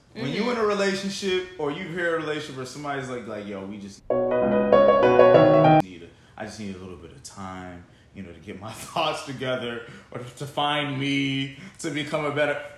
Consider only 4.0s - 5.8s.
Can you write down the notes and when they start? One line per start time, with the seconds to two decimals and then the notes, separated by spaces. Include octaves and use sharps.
4.10 B2 C#5
4.31 B4 D#5
4.42 C#2
4.51 B4 D#5
4.72 C#2 C#5
4.88 C#5
5.02 B2 B4
5.19 C#5
5.34 D#3 C#5 E5
5.53 E5
5.64 D#3 D#5 G5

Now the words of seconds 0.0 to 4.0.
When you Mm-hmm. in a relationship or you hear a relationship where somebody's like, like, yo, we just